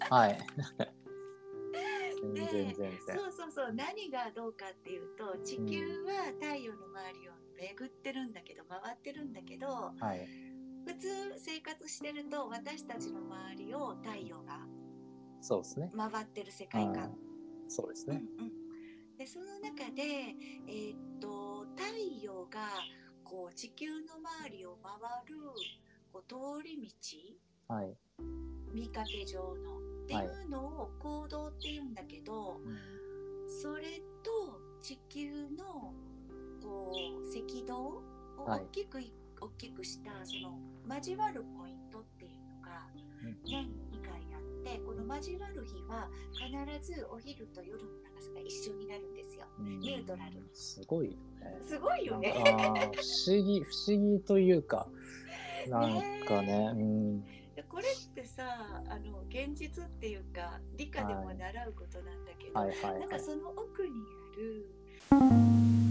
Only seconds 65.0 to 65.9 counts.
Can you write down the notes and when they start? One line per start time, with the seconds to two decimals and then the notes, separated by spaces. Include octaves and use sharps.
65.12 C#4
65.21 C4
65.30 G#2 A#3